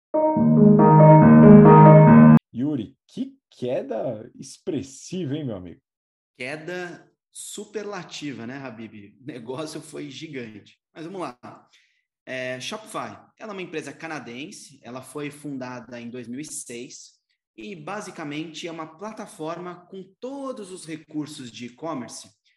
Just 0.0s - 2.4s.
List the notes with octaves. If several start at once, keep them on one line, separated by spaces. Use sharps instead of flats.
D#4
D#2
G#3
D#3
D#4
D#2
G#3
D#3
D#4
D#2